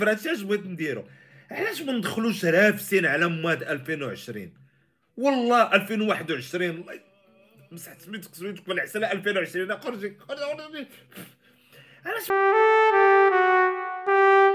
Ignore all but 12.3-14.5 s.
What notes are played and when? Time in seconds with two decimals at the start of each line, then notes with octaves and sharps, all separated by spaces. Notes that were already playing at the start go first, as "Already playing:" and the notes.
Already playing: G4
12.53 A4
12.92 G4
13.31 F#4
14.08 G4